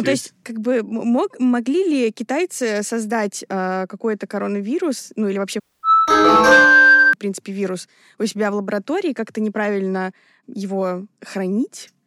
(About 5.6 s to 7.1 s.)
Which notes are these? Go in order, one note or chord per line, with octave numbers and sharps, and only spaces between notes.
E6
D#4 G#4 E6
E3 A3
D4 C5 G5 G6